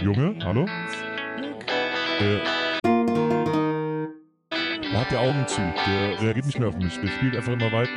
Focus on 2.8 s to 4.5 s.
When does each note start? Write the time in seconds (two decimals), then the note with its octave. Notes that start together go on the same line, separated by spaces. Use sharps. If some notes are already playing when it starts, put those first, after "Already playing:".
2.84 A#3 F4
3.08 F4
3.15 D#3
3.30 F4
3.46 D#3
3.53 D#4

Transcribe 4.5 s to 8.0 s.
der hat die Augen zu. Der reagiert nicht mehr auf mich. Der spielt einfach immer weiter.